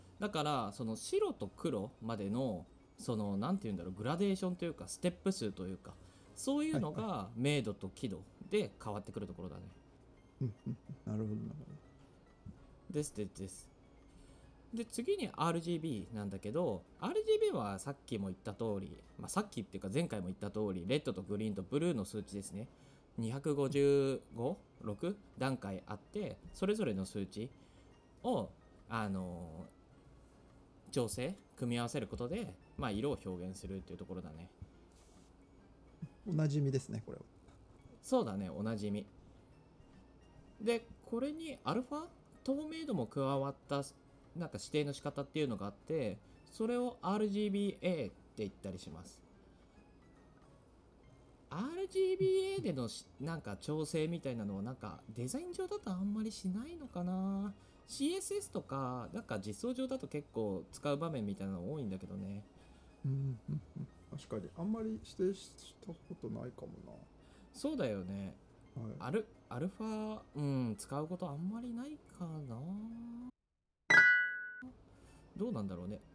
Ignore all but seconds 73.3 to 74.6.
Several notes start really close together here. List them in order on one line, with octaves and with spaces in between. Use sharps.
B6 G#6 F#6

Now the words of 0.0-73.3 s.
だからその白と黒までのそのなんて言うんだろうグラデーションというかステップ数というかそういうのが明度と輝度で変わってくるところだね。うんうんなるほどなるですですです で次に RGB なんだけど RGB はさっきも言った通り、まあ、さっきっていうか前回も言った通りレッドとグリーンとブルーの数値ですね。2556段階あってそれぞれの数値 をあの調整組み合わせることで、まあ、色を表現するっていうところだね。おなじみですねこれは。そうだねおなじみ。でこれにアルファ透明度も加わったなんか指定の仕方っていうのがあって それを RGBA って言ったりします。RGBA でのしなんか調整みたいなのはなんかデザイン上だとあんまりしないのかな。CSS とかなんか実装上だと結構使う場面みたいなの多いんだけどね。うん確かに。あんまり指定したことないかもそうだよね。な、はい、アルアルファ、うん、使うことあんまりないかな。